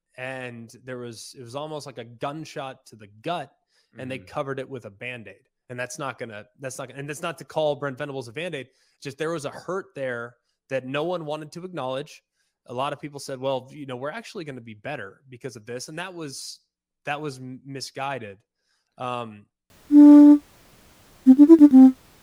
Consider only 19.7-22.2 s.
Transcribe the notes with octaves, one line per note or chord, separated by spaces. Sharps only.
D4
C4
D4
E4
D4
C4